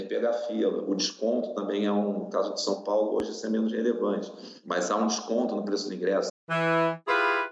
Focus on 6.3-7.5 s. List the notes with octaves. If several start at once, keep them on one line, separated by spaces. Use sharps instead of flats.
E3
E4 F4 G4 G#4 B4